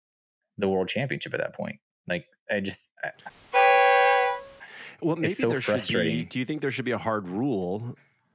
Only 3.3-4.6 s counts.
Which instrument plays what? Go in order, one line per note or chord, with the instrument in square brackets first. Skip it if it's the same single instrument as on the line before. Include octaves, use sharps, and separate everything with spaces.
[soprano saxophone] B4 [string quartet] C#5 [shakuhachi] G5